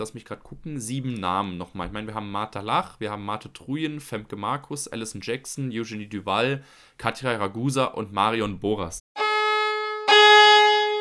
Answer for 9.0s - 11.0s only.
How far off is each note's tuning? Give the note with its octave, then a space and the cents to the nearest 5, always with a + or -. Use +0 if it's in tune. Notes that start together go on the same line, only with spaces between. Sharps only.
G#4 +45
G#4 +20